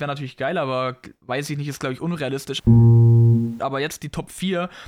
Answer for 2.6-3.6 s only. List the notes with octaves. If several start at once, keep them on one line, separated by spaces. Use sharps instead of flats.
A#2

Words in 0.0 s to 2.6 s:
Wäre natürlich geil, aber weiß ich nicht, ist glaube ich unrealistisch.